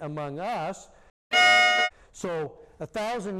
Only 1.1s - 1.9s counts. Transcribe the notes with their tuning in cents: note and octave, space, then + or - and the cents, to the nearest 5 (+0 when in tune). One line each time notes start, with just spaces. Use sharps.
D#5 -5 F#5 -40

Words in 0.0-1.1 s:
among us.